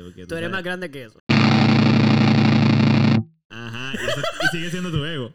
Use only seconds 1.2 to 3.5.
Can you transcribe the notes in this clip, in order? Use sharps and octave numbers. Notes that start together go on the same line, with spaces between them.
C#2 A2